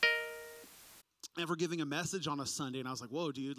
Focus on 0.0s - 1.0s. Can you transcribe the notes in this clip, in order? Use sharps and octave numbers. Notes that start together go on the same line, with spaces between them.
A#4 D#5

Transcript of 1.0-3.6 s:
ever giving a message on a Sunday, and I was like, "Whoa, dude!